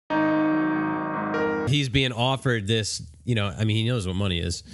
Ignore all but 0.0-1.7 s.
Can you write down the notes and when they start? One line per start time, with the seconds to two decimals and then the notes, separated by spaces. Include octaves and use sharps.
0.10 G#1 D#4
0.31 G#2
0.52 F#3
0.72 G#1
0.93 G#1
1.14 G#2
1.34 F2 A#4